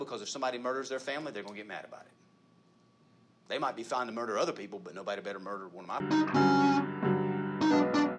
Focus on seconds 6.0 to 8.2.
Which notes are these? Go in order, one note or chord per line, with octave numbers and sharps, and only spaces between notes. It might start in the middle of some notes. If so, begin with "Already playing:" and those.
Already playing: G2 D3 F#3
D#4
G2 D3 F#3 C#4
G2 D3 F#3
D#4
B1 B2 G#3 B3 D4
D4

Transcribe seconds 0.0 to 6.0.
Because if somebody murders their family, they're going to get mad about it. They might be fine to murder other people, but nobody better murder one of my